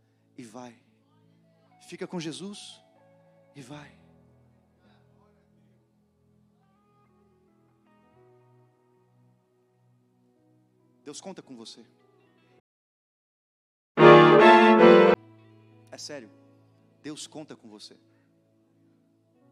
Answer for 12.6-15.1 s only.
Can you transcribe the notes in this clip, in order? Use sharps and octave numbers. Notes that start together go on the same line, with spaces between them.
D#3 F#3 A#3 F4 G#4 D5
A3 A#3 F4 C#5 E5 A5
F3 G3 A#3 A4 B4